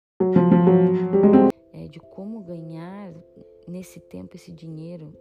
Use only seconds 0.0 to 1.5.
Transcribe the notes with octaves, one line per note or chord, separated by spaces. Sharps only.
F#3
F3
F3
F#3
G3
G#3
C4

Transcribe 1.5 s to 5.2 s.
é, de como ganhar nesse tempo esse dinheiro.